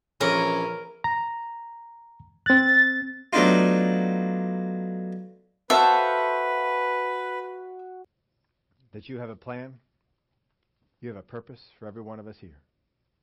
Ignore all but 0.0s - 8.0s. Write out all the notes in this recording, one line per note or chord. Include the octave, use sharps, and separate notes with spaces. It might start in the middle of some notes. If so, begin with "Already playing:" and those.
A#1 E3 F3 C#4 A#4
A#5
C4 F#6 A6
F#3 A3 B3 D4 D#4 F4
F#4 A4 B4 C5 E5 F5